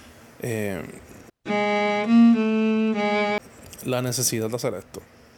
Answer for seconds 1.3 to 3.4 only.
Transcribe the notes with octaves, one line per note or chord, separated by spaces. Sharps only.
G#3
A#3
A3
G#3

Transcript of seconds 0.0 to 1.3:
eh,